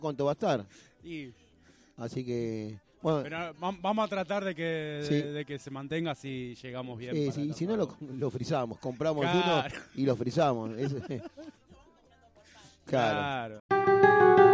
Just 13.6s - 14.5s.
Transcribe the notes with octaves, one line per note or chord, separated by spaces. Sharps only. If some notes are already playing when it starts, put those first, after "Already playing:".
G4
G4
G#4
F#4
G4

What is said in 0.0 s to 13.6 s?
cuánto va a estar. Y- Así que, bueno, pero va- vamos a tratar de que, Sí. de, que se mantenga si llegamos bien. eh, para si, no lo, lo frizamos, compramos Claro. uno y lo frizamos. Eso- claro,